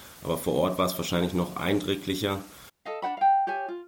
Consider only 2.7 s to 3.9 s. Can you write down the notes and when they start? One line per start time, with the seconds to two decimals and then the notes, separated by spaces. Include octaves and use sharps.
2.85 A4 D#5 F5
3.02 D4 C5 F#5 B5
3.17 F5 G5
3.47 G4 C#5 E5 G#5
3.68 F4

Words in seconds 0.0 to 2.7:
aber vor Ort war es wahrscheinlich noch eindrücklicher